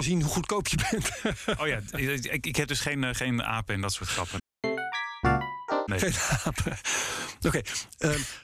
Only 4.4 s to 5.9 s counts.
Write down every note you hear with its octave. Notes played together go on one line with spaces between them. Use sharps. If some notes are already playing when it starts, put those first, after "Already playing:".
C3 A3 C7
F#5
A#5 D6 G#6 B6
C#2 A#2 F#4 D5 F5 A5
B5
C4 D4 D#4 G4 A#4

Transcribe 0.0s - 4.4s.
zien hoe goedkoop je bent. oh ja, ik, ik heb dus geen, geen apen en dat soort grappen.